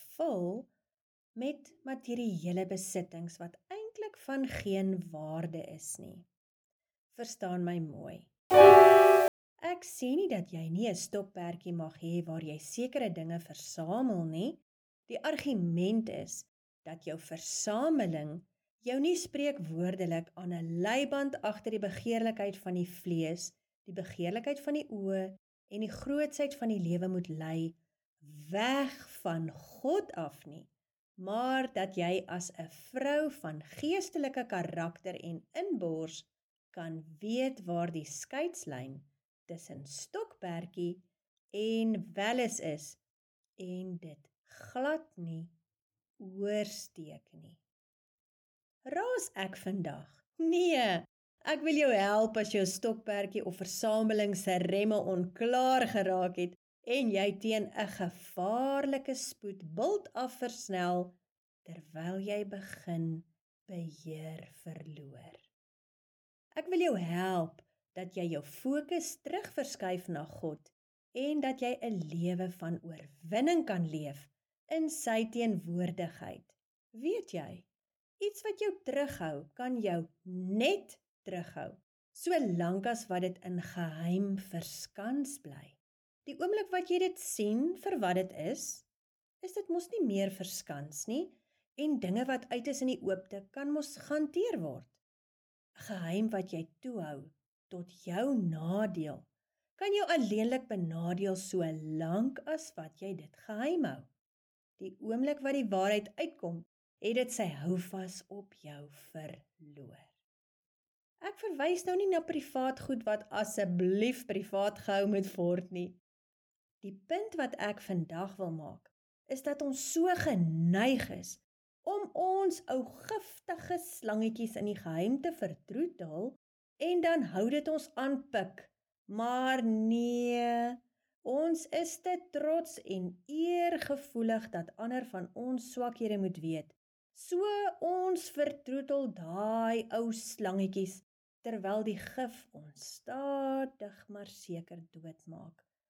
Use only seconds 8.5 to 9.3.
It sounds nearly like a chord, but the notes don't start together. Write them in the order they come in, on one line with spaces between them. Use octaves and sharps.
F#4 D5 G#5 G4 E5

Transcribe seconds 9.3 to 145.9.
Ek sê nie dat jy nie 'n stokperdjie mag hê waar jy sekere dinge versamel nie. Die argument is dat jou versameling jou nie spreek woordelik aan 'n leiband agter die begeerlikheid van die vlees, die begeerlikheid van die oë en die grootsheid van die lewe moet lei weg van God af nie, maar dat jy as 'n vrou van geestelike karakter en inbors kan weet waar die skeidslyn tussen stokperdjie en welis is en dit glad nie oorsteek nie. Raas ek vandag? Nee. Ek wil jou help as jou stokperdjie of versameling se remme onklaar geraak het en jy teen 'n gevaarlike spoed bult af versnel terwyl jy begin beheer verloor. Ek wil jou help dat jy jou fokus terugverskuif na God en dat jy 'n lewe van oorwinning kan leef in sy teenwoordigheid. Weet jy, Iets wat jou terughou, kan jou net terughou, solank as wat dit in geheim verskans bly. Die oomblik wat jy dit sien vir wat dit is, is dit mos nie meer verskans nie en dinge wat uit is in die oopte kan mos gehanteer word. 'n Geheim wat jy toehou tot jou nadeel, kan jou alleenlik benadeel so lank as wat jy dit geheim hou. Die oomblik wat die waarheid uitkom, het dit sy houvas op jou verloor. Ek verwys nou nie na privaat goed wat asseblief privaat gehou moet word nie. Die punt wat ek vandag wil maak, is dat ons so geneig is om ons ou giftige slangetjies in die geheim te vertroetel en dan hou dit ons aanpik. Maar nee, ons is te trots en eergevoelig dat ander van ons swakhede moet weet So ons vertroetel daai ou slangetjies terwyl die gif ons stadig maar seker doodmaak.